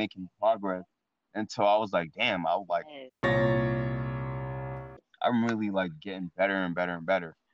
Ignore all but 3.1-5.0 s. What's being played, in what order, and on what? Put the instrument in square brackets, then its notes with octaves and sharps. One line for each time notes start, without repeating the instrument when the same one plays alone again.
[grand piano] C2 A#2 F4 C#5 A6 A#6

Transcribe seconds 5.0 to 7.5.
I'm really like getting better and better and better.